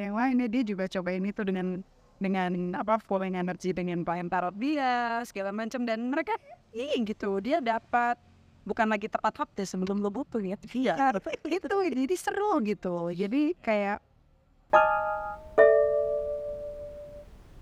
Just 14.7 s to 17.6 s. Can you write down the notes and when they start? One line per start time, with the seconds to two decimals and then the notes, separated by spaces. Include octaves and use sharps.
14.73 D#5 G#5 A5 D6 D#6 F6
15.58 A4 D5 E5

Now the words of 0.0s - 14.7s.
yang lain ya dia juga cobain itu dengan dengan apa flowing energy dengan klien tarot dia segala macam dan mereka iya gitu dia dapat bukan lagi tepat waktu sebelum lo butuh ya iya gitu jadi seru gitu jadi kayak